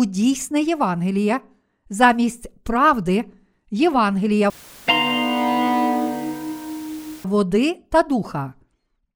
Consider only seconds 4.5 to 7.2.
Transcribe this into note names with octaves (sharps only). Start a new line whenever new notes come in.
D3 B3 D#4 F5 A#5 C6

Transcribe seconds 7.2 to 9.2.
води та духа?